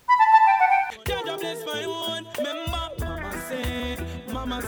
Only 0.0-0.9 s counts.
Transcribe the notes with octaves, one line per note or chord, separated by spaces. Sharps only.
B5
A5
A5
G5
F#5
G5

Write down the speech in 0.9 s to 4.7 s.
Judge bless my own. Remember, mama say, mama